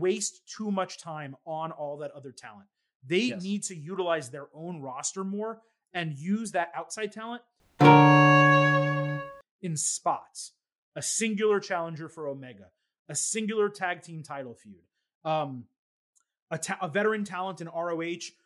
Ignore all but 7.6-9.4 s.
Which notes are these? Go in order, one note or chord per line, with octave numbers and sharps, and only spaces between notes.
D3 A#4 C#5